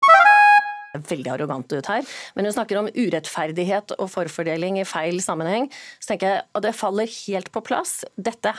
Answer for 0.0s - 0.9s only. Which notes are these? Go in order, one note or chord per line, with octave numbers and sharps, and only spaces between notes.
C#6
E5
G5
F5
G#5